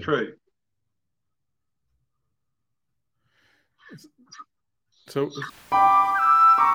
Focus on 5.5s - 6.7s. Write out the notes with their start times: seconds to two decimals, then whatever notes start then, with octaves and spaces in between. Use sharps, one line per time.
5.72 G5 B5 D6
6.15 G6
6.19 E6
6.57 A#5 C#6 D6